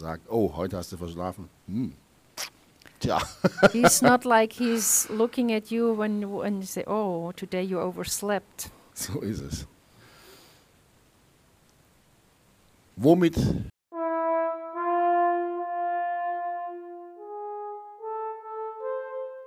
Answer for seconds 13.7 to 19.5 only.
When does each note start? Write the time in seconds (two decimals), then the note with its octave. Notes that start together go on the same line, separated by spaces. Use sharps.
13.94 E4
14.76 F4
15.57 F4
17.19 G#4
18.01 A4
18.41 A4
18.82 C5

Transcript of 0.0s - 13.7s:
sagt, oh, heute hast du verschlafen. Hm. Tja, he's not like he's looking at you when when you say, "Oh, today you overslept." so ist es. Womit